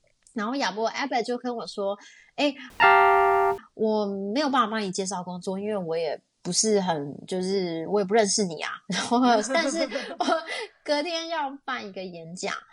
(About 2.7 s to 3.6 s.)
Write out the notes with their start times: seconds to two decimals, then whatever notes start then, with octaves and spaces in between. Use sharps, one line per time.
2.80 G4 F5 A5 A#5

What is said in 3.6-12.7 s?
我没有办法帮你介绍工作，因为我也不是很，就是我也不认识你啊。然后，但是我隔天要办一个演讲。